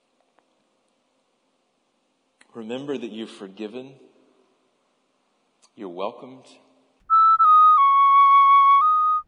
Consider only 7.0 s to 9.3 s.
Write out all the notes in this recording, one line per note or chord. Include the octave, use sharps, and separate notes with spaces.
E6
E6
D#6
C#6
D#6